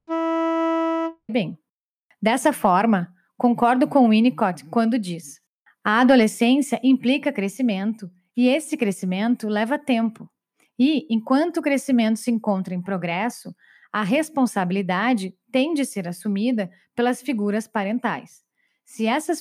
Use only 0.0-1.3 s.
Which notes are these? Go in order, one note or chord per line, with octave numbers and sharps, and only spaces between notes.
E4